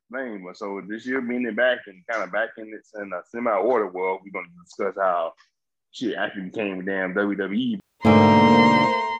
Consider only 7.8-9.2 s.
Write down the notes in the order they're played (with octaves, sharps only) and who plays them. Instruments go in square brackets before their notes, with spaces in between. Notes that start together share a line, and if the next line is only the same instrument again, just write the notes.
[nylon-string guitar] G#2 B2 D3 [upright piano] A3 [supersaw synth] A#3 C5 [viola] A#5 C6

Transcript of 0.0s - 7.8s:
thing. But so this year, being it back and kind of back in this in a semi order world, we're gonna discuss how shit actually became a damn WWE.